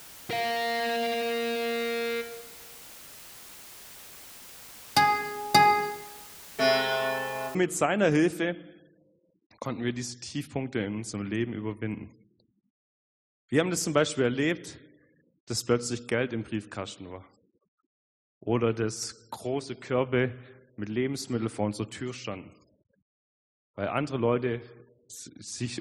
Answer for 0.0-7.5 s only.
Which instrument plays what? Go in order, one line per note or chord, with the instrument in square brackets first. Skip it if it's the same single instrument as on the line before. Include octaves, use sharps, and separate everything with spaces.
[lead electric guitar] A#4 F5
[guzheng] G#4
G#4
[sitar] C3 G#3 A3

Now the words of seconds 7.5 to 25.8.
mit seiner Hilfe konnten wir diese Tiefpunkte in unserem Leben überwinden. Wir haben das zum Beispiel erlebt, dass plötzlich Geld im Briefkasten war. Oder dass große Körbe mit Lebensmitteln vor unserer Tür standen. Weil andere Leute sich